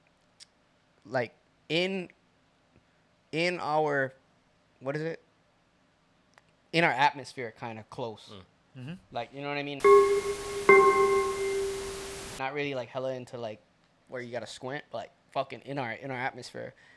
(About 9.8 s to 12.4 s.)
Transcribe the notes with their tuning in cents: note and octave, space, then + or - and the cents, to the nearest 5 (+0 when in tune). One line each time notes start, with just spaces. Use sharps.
G4 +45
G4 +0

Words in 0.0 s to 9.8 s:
Like in in our what is it? In our atmosphere, kind of close. Mm-hmm. Like you know what I mean?